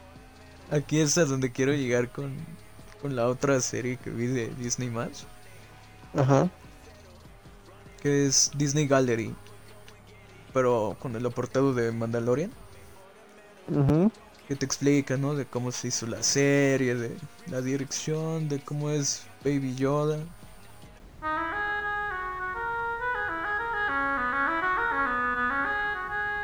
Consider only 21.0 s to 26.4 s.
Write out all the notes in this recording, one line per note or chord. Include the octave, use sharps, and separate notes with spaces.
D#4
E4
G#4
G#4
F#4
F#4
A#4
B4
G#4
E4
G#4
A#4
G#4
C#4
B3
C#4
E4
F#4
A#4
C#4
B3
B3
C#4
G#4
F#4
G#4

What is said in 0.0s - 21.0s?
Aquí es a donde quiero llegar con, con la otra serie que vi de Disney más, Ajá. que es Disney Gallery, pero con el aportado de Mandalorian. Ujú. Que te explica, ¿no? De cómo se hizo la serie, de la dirección, de cómo es Baby Yoda.